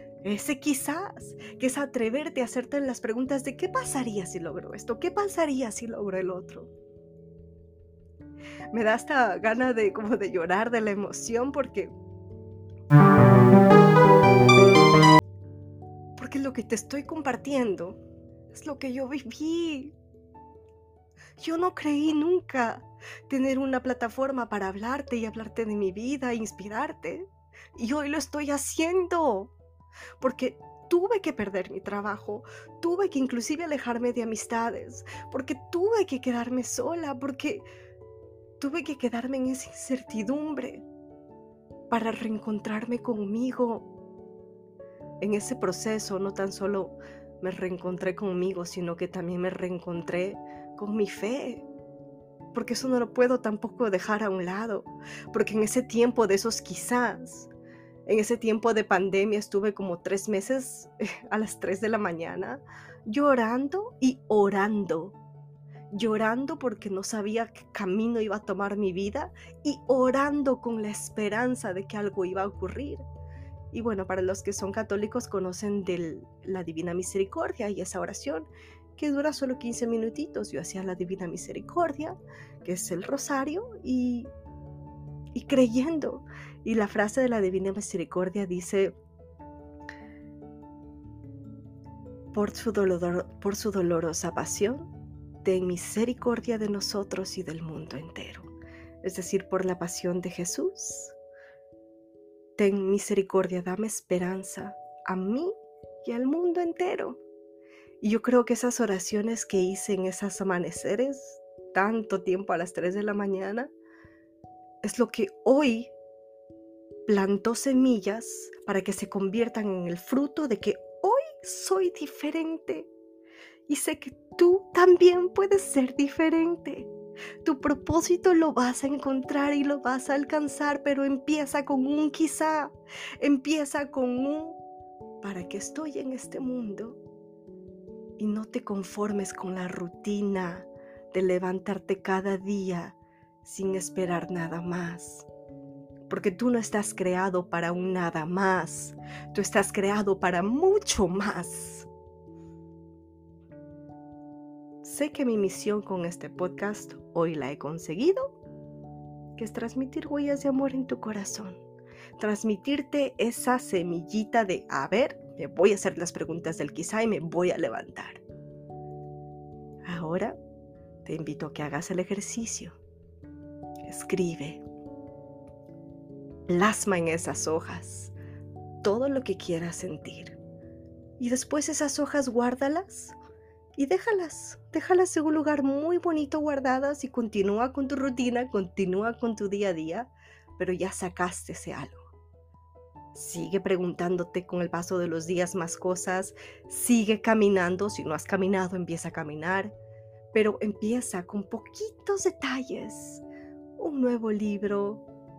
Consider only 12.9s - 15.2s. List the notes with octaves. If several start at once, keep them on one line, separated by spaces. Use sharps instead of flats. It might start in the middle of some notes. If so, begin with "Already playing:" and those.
Already playing: D3 D5
G3
B2
B2
G3
D#3 G#4
D#3
B4
G3
B2 G5
B2
D6
G3
D#3 C6
D#3
B5